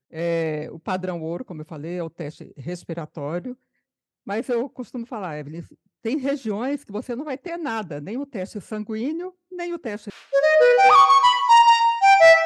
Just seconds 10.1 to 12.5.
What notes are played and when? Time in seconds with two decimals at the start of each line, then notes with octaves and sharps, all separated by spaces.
10.33 C#5
10.42 D#5
10.60 B4
10.77 G5
10.90 D#6
10.95 C#6
11.09 C#6
11.23 B5
11.49 A#5
11.66 A#5
12.02 G5
12.20 E5